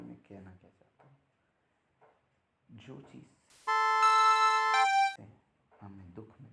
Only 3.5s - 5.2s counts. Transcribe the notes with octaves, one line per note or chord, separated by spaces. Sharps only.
A4 A5 C6
E6
G5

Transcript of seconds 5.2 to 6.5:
से हमें दुख मिल